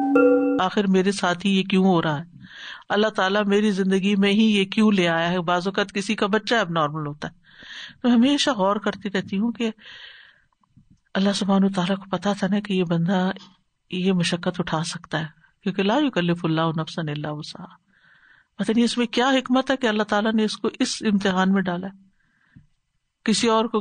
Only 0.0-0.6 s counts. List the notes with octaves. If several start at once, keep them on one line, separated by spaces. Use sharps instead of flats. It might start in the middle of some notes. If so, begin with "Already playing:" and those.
Already playing: C#4
B4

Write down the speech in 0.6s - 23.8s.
آخر میرے ساتھ ہی یہ کیوں ہو رہا ہے اللہ تعالیٰ میری زندگی میں ہی یہ کیوں لے آیا ہے بعض اوقات کسی کا بچہ اب نارمل ہوتا ہے تو ہمیشہ غور کرتی رہتی ہوں کہ اللہ تعالیٰ کو پتا تھا نا کہ یہ بندہ یہ مشقت اٹھا سکتا ہے کیونکہ اللہ اللہ وسا اس میں کیا حکمت ہے کہ اللہ تعالیٰ نے اس کو اس امتحان میں ڈالا ہے کسی اور کو